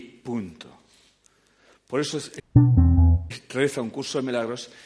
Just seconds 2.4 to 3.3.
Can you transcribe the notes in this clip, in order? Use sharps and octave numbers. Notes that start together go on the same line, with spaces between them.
B2 D4
E2 C4
E2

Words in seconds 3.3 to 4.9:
realiza un curso de milagros